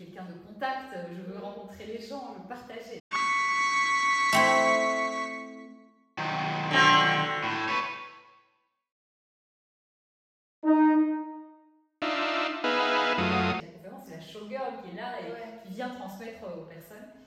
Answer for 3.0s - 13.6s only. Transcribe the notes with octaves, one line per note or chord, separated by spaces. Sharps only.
C#6 B6
A3 C4 E4
D#3 F#3
D3 C4 F#4
A2
B4 C#5
D#4
D4 D#4 F4 E5
B3 D#4 G#4 B4 E5 F5
F#2 F#3 A3 F4 D#6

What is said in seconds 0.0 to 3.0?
quelqu'un de contact, je veux rencontrer les gens, je veux partager.